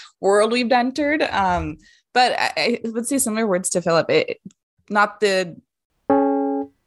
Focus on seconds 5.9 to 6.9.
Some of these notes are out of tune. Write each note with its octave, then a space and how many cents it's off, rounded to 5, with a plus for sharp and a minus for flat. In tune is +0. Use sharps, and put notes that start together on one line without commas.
C#4 +0 G#4 +45 G5 +45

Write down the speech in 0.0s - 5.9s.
world we've entered. Um, but I, I would say similar words to Philip. It not the